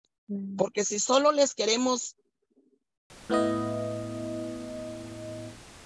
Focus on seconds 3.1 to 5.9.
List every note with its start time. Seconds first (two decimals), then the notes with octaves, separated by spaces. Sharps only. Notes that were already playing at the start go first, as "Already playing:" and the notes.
3.30 A2 B3 E4 D#5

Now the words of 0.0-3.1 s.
Porque si solo les queremos